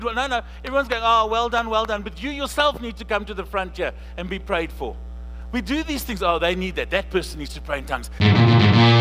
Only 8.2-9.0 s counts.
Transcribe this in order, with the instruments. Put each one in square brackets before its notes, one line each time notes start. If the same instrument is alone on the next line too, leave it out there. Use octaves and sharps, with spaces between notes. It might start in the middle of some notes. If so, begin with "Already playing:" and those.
[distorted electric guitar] G#2
A#2
A#2
G#2
A#2